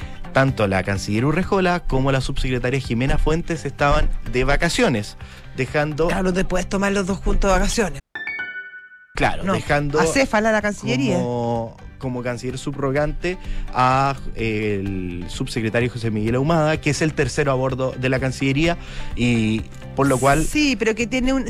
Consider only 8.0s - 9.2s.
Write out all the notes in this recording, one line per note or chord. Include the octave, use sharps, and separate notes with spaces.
A6
C#7
F#6